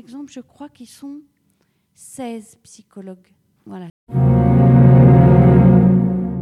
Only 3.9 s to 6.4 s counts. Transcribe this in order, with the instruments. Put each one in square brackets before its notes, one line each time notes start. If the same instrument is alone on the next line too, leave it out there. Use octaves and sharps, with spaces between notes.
[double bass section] D2 C3 F3 F#3 A#3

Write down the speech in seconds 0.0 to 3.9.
exemple, je crois qu'ils sont 16 psychologues voilà,